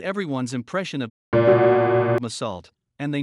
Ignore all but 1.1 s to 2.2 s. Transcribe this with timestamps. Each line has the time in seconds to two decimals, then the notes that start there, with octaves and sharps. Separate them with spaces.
1.33 A#2
1.47 B2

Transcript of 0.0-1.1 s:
everyone's impression of